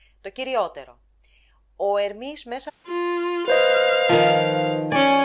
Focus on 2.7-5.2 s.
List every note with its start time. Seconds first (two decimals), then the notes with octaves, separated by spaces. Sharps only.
2.87 F4
3.48 B4 C5 D#5 F5
4.09 D#3 F3
4.92 C#4 D5 G#5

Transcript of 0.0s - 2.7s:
το κυριότερο. Ο Ερμής μέσα